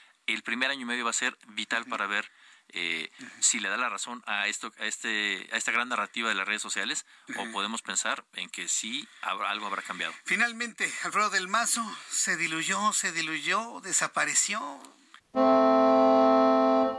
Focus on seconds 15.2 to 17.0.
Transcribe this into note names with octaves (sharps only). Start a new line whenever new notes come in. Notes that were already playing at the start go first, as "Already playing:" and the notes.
A3 C4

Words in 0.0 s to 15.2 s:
El primer año y medio va a ser vital para ver eh, si le da la razón a esto a este a esta gran narrativa de las redes sociales o podemos pensar en que sí habrá, algo habrá cambiado. Finalmente, Alfredo del Mazo se diluyó, se diluyó, desapareció,